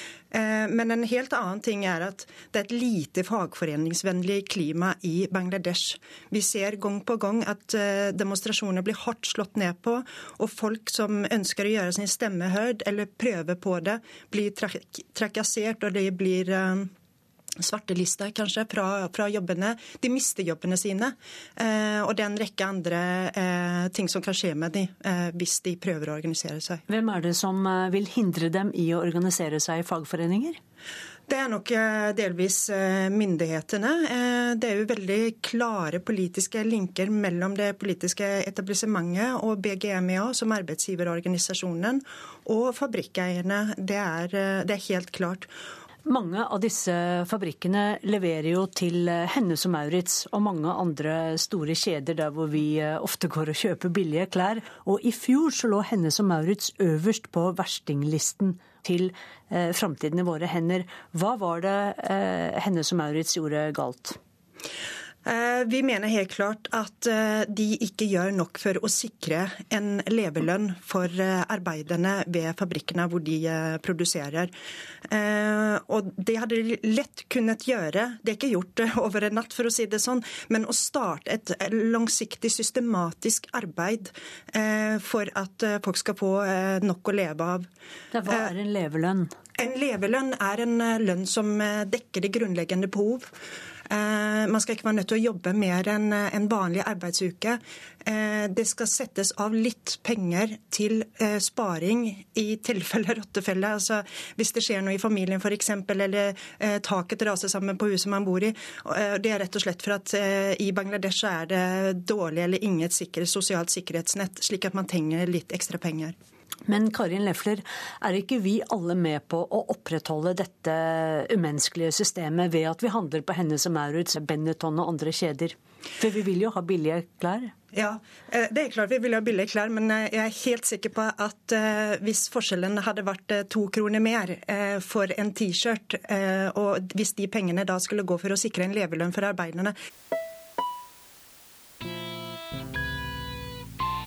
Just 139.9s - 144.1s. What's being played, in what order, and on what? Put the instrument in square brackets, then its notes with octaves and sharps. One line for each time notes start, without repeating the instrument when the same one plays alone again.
[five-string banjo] E5
B5
[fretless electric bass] A#2 F3 [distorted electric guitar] E4
[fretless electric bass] A1 C3
[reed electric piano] C#2 G#6 [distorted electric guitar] B4
[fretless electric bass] B1 [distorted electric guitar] B3 A5 [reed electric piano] C6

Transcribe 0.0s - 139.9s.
Eh, men en helt annen ting er at det er et lite fagforeningsvennlig klima i Bangladesh. Vi ser gang på gang at eh, demonstrasjoner blir hardt slått ned på, og folk som ønsker å gjøre sin stemme hørt eller prøve på det, blir trakassert, og de blir svartelister kanskje fra, fra, jobbene. De mister jobbene sine. Eh, og det er en rekke andre eh, ting som kan skje med dem eh, hvis de prøver å organisere seg. Hvem er det som eh, vil hindre dem i å organisere seg i fagforeninger? Det er nok eh, delvis eh, myndighetene. Det er jo veldig klare politiske linker mellom det politiske etablissementet og BGMEA, som arbeidsgiverorganisasjonen, og fabrikkeierne. Det er, det er helt klart. Mange av disse fabrikkene leverer jo til Hennes og Maurits og mange andre store kjeder der hvor vi eh, ofte går og kjøper billige klær. Og i fjor så lå Hennes og Maurits øverst på verstinglisten til eh, Framtiden i våre hender. Hva var det eh, Hennes og Maurits gjorde galt? Eh, vi mener helt klart at eh, de ikke gjør nok for å sikre en levelønn for eh, arbeiderne ved fabrikkene hvor de produserer. Og det hadde de lett kunnet gjøre, det er ikke gjort over en natt, for å si det sånn, men å starte et langsiktig, systematisk arbeid for at folk skal få nok å leve av. Hva er en levelønn? En levelønn er en lønn som dekker de grunnleggende behov. Eh, man skal ikke være nødt til å jobbe mer enn eh, en vanlig arbeidsuke. Eh, det skal settes av litt penger til sparing i tilfelle rottefelle. Altså, hvis det skjer noe i familien f.eks., eller taket raser sammen på huset man bor i. Det er rett og slett for at i Bangladesh er det dårlig eller inget sikkert sosialt sikkerhetsnett, slik at man trenger litt ekstra penger. Men Karin Lefler, er ikke vi alle med på å opprettholde dette umenneskelige systemet ved at vi handler på henne som Maurits, Benetton og andre kjeder? For vi vil jo ha billige klær? Ja, eh, det er klart vi vil ha billige klær, men eh, jeg er helt sikker på at eh, hvis forskjellen hadde vært to kroner mer for en T-skjørt, og hvis de pengene da skulle gå for å sikre en levelønn for arbeiderne,